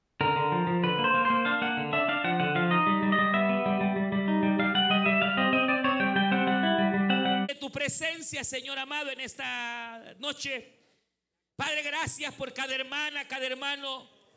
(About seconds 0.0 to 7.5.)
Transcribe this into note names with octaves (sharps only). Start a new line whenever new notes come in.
D3 A#4
D3
F3
F3
D3 B4
A#3
C5
A#3
A#3 C5
D4 F5
A#3 F#5
D3
D4 E5
D4 F5
F3 F#5
D3 F#5
F3 F5
D#4 D#5
G3
G3
D#5
G3
B3 E5
B3
G3
G3
G3
G3
D#4
G3
G3 F5
G3 F#5
G3 D#5
G3 E5
G3 F5
C4 D#5
C4 D#5
C4 D5
C4 C#5
G3 G5
G3 G5
C4 F#5
G3 F#5
E4
G3
G3
C4 F#5
G3 F#5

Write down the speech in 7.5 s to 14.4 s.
de tu presencia, Señor amado, en esta noche. Padre, gracias por cada hermana, cada hermano,